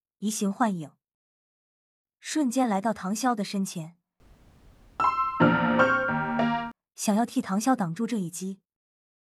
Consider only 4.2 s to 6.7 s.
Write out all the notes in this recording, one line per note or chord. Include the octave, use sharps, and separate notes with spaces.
C6 E6
E2 A#2 F3 D4 F6
C4 C#6 F6 G6
D#2
A#3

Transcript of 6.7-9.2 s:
想要替唐潇挡住这一击。